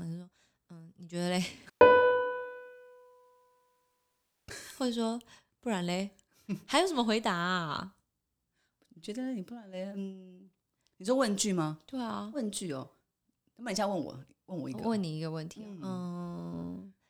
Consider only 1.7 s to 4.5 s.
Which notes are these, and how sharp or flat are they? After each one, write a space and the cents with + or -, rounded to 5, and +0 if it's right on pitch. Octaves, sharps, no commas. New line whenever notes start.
B4 +10